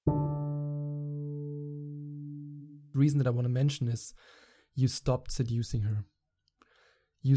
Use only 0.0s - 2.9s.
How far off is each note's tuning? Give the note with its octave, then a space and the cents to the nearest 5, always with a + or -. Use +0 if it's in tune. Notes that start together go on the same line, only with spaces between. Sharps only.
D3 -10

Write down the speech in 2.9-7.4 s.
reason that I want to mention is you stopped seducing her. You